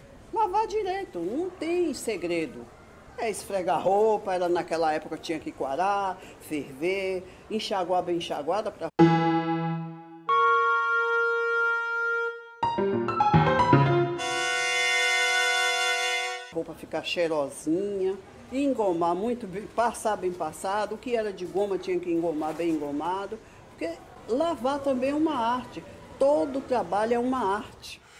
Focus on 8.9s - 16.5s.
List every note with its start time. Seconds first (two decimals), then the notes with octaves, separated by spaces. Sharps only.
8.99 E3
10.29 A#4 C#6
12.63 A#5
12.78 G3
12.93 A#2
13.08 E6
13.20 G#5
13.34 D#2
13.46 C5
13.59 B5
13.73 C#3
13.86 F4
14.19 F#4 B4 F5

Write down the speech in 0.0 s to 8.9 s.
Lavar direito, não tem segredo. É esfregar roupa, era naquela época tinha que coarar, ferver, enxaguar bem enxaguada para a